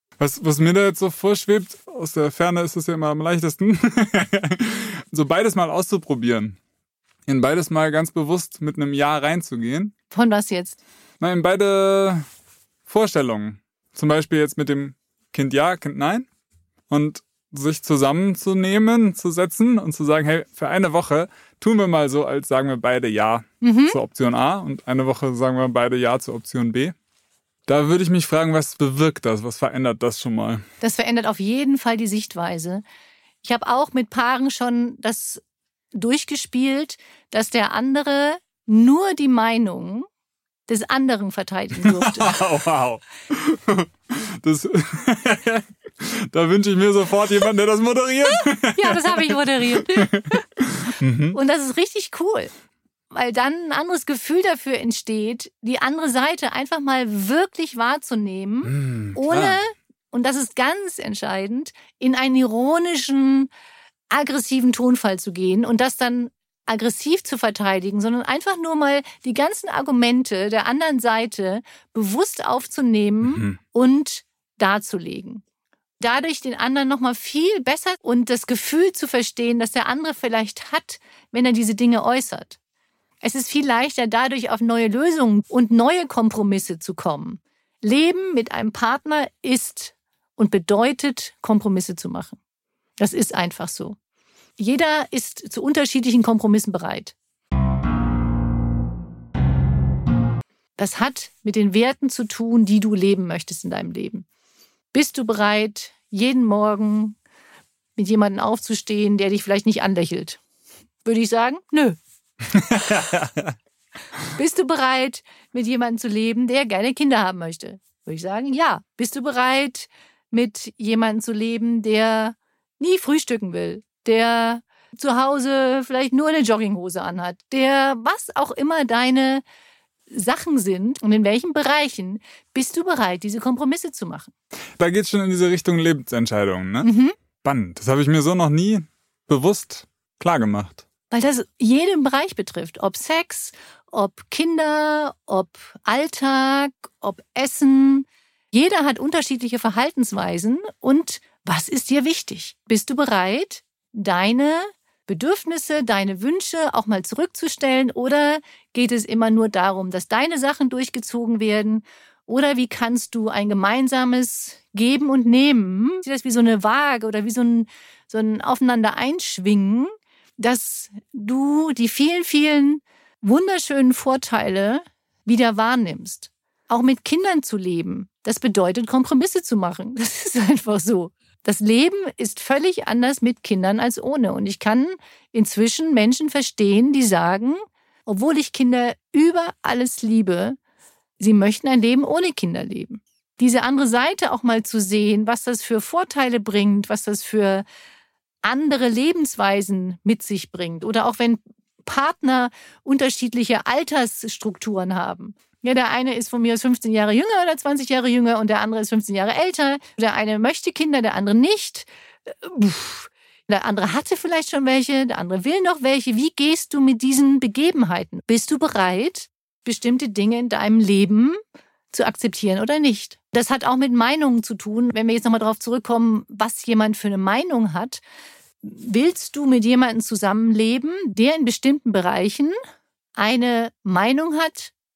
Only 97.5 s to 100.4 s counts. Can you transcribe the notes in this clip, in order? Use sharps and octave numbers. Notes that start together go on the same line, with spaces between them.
C2
A#1 E2
G1 C2 F2 D#3
A#2 F3 A#3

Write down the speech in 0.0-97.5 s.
Was, was mir da jetzt so vorschwebt, aus der Ferne ist es ja immer am leichtesten, so beides mal auszuprobieren. In beides mal ganz bewusst mit einem Ja reinzugehen. Von was jetzt? Na, in beide Vorstellungen. Zum Beispiel jetzt mit dem Kind Ja, Kind Nein und sich zusammenzunehmen, zu setzen und zu sagen, hey, für eine Woche tun wir mal so, als sagen wir beide Ja mhm. zur Option A und eine Woche sagen wir beide Ja zur Option B. Da würde ich mich fragen, was bewirkt das? Was verändert das schon mal? Das verändert auf jeden Fall die Sichtweise. Ich habe auch mit Paaren schon das durchgespielt, dass der andere nur die Meinung des anderen verteidigen durfte. wow. Das, da wünsche ich mir sofort jemanden, der das moderiert. ja, das habe ich moderiert. Mhm. Und das ist richtig cool, weil dann ein anderes Gefühl dafür entsteht, die andere Seite einfach mal wirklich wahrzunehmen, mhm, ohne, und das ist ganz entscheidend, in einen ironischen, aggressiven Tonfall zu gehen und das dann aggressiv zu verteidigen, sondern einfach nur mal die ganzen Argumente der anderen Seite bewusst aufzunehmen mhm. und darzulegen. Dadurch den anderen nochmal viel besser und das Gefühl zu verstehen, dass der andere vielleicht hat, wenn er diese Dinge äußert. Es ist viel leichter, dadurch auf neue Lösungen und neue Kompromisse zu kommen. Leben mit einem Partner ist und bedeutet, Kompromisse zu machen. Das ist einfach so. Jeder ist zu unterschiedlichen Kompromissen bereit.